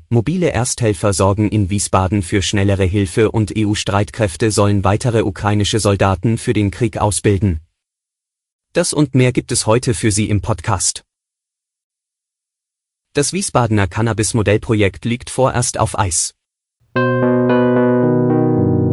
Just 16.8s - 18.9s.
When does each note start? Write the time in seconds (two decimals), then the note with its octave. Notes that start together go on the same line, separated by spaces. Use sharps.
16.96 B2 C5
17.23 B2
17.49 B2 B4
17.76 B2
18.03 D#3
18.30 D#3
18.57 G2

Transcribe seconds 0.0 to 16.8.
Mobile Ersthelfer sorgen in Wiesbaden für schnellere Hilfe und EU-Streitkräfte sollen weitere ukrainische Soldaten für den Krieg ausbilden. Das und mehr gibt es heute für Sie im Podcast. Das Wiesbadener Cannabis-Modellprojekt liegt vorerst auf Eis.